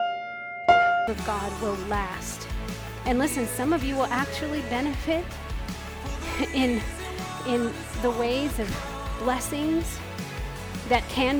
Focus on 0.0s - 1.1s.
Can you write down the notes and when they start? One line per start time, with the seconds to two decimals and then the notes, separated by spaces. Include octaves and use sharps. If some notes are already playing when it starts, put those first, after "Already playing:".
Already playing: F5
0.68 F5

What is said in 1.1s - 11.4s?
of God will last. And listen, some of you will actually benefit in in the ways of blessings that can